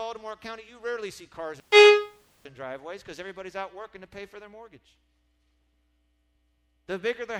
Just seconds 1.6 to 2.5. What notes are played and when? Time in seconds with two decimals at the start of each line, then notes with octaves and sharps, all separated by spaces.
1.73 G#4